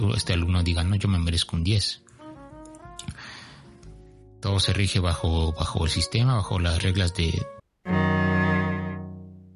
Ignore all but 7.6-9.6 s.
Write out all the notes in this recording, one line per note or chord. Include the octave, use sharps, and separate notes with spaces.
F#2 D#3